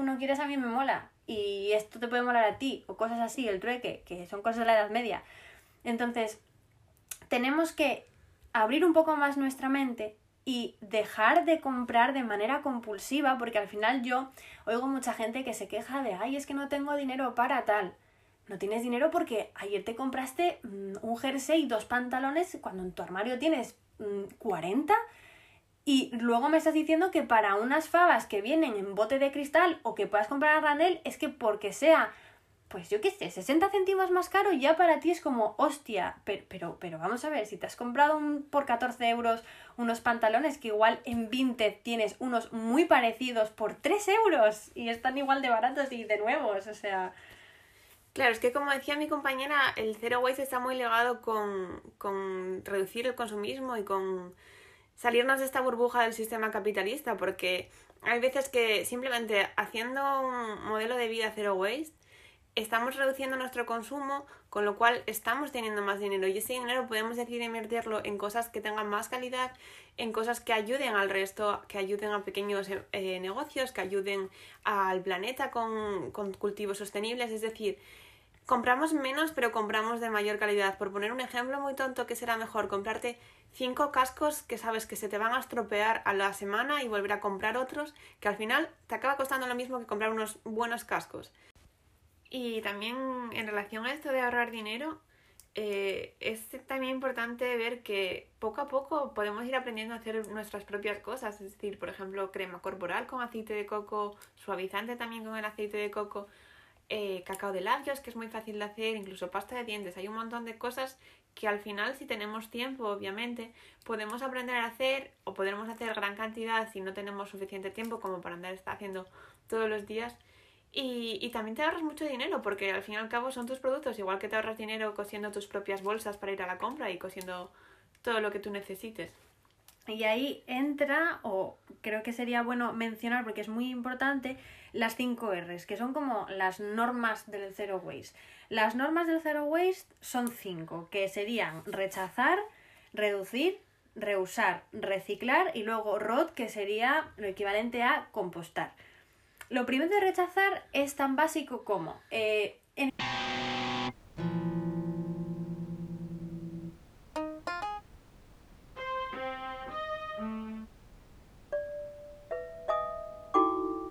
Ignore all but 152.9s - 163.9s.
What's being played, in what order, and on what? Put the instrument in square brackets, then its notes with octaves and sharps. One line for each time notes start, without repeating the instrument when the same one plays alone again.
[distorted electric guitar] B2 C4
[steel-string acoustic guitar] A#2 E3 F3
[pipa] D#4
F4
G#4
[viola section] C5
C4
D#5
A3
[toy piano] D5
B4 E5
D#5 E5 G#5 D#6
D#4 E4 F#4 A4 G5 D6